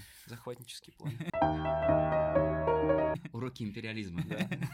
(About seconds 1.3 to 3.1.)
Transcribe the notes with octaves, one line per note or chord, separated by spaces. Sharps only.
E5
D#2 G5
E5
E5
D#2 D#5
D#5
D#2 C#5
A#4
D#3
C#5
D#5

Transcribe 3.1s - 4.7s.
Уроки империализма, да,